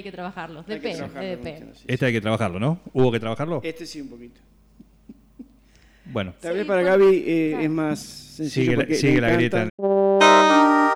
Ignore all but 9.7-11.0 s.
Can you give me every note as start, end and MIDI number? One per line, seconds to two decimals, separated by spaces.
9.81 10.53 55
10.21 10.65 63
10.21 10.41 70
10.21 10.41 72
10.21 10.41 76
10.49 10.85 62
10.49 10.93 67
10.49 10.93 70
10.49 10.93 75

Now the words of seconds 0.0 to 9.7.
que trabajarlos. hay que Depende, trabajarlo depende. mucho, sí. Este hay que trabajarlo, ¿no? ¿Hubo que trabajarlo? Este sí, un poquito. Bueno, Tal vez Sí, para bueno, Gaby eh, claro. es más sencillo. Sigue la- sigue la grieta en